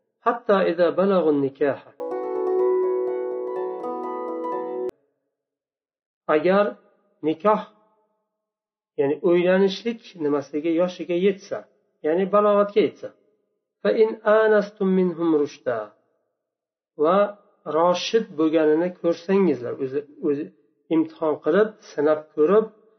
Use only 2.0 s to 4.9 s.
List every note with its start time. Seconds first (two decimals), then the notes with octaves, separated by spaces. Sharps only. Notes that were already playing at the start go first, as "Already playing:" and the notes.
Already playing: C#4 E4 B4
2.10 A3 F#4
2.23 A4
2.35 C#4 E4 A4
2.47 F#4
2.59 A3 B4
2.83 E4 C#5
3.07 A3 F#5
3.31 E4
3.47 B5
3.56 F#3 A5
3.80 B3 E4
4.03 A3 B5
4.28 E4
4.44 B5
4.52 F#3 A5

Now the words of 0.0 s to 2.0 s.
Hatto